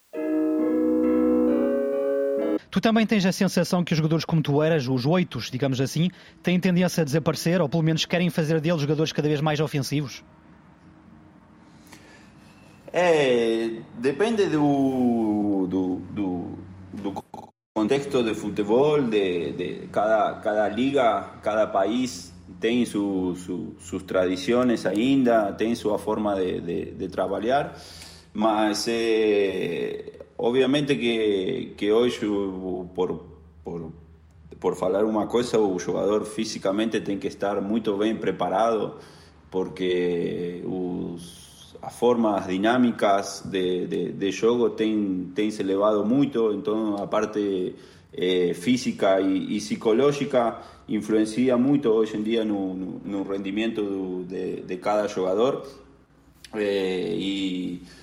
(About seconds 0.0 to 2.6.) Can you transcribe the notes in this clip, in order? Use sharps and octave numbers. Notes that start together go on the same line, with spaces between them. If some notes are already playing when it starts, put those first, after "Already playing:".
D#4 F#4 A#4 D#5
B3 D#4 F#4 B4
B3 D#4 F#4 B4
C#4 G#4 C#5
C#4 G#4 C#5
A#3 D#4 G#4 B4 E5